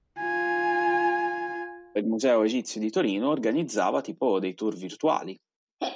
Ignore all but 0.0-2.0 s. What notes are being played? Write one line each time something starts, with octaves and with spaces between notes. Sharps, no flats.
F4 G#5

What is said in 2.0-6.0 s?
il Museo Egizio di Torino, organizzava tipo dei tour virtuali.